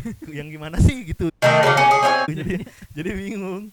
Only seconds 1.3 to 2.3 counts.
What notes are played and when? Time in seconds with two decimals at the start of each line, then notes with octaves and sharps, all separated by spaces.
1.42 D#3 A3 A#3
1.63 C#3 F#3 G3 A#3
1.77 C#4
1.91 G#4
2.03 C4 C#5 E5 G#5